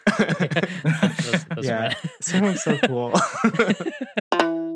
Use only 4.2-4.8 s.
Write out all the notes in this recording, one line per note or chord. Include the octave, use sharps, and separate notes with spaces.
F3
E3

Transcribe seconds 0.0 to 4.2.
Those- those yeah, Saerom's so cool.